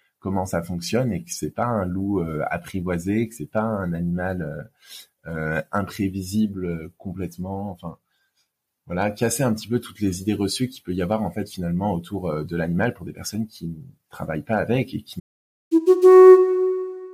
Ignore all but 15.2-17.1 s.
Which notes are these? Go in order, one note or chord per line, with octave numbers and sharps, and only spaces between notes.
E4
F#4
F#4